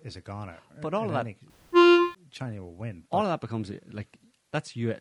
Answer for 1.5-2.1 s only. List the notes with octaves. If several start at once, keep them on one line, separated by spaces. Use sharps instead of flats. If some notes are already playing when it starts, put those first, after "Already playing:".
F4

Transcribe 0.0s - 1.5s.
is a goner. But all And of that- I